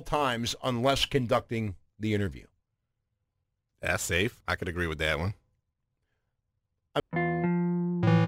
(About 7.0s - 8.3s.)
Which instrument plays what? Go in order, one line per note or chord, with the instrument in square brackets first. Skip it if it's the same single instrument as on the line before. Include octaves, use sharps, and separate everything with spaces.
[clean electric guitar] E2 F4
F3
[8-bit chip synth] A2 E3